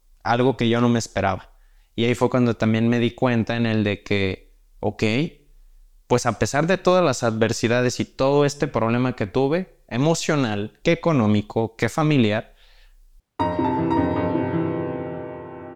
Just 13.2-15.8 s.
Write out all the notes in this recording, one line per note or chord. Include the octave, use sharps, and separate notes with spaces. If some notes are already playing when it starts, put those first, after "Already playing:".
F2 A#5
C3
A5
E3
A#5
F2
F2
C3
E3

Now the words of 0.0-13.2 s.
algo que yo no me esperaba. Y ahí fue cuando también me di cuenta en el de que, ok, pues a pesar de todas las adversidades y todo este problema que tuve, emocional, que económico, que familiar,